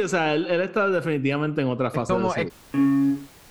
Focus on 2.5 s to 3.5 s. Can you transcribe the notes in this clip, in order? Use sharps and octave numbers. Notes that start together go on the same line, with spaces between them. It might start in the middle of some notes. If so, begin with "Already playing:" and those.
C#3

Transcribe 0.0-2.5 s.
o sea, él, él, está definitivamente en otra fase. Es como, es